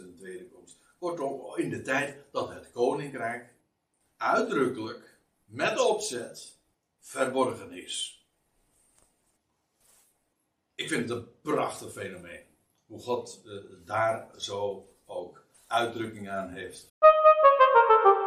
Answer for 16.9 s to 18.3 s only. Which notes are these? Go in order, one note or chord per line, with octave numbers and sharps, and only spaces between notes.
D#5
D#5
C#5
C5
A#4
A4
G4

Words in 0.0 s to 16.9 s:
en de tweede komst. Kortom, in de tijd dat het koninkrijk uitdrukkelijk, met opzet, verborgen is. Ik vind het een prachtig fenomeen. Hoe God uh, daar zo ook uitdrukking aan heeft